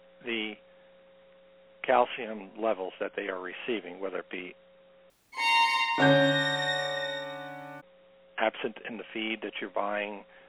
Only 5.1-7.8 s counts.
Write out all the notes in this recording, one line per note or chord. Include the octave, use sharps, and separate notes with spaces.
A#5 C6 C#7
D3 C#4 G6 A#6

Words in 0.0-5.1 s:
the calcium levels that they are receiving, whether it be